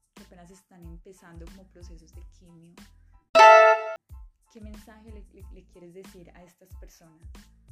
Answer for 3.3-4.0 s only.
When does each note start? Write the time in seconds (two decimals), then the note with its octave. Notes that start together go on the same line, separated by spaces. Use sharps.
3.35 E5
3.39 A4
3.43 F5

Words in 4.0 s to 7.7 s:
¿Qué mensaje le, quieres decir a estas personas?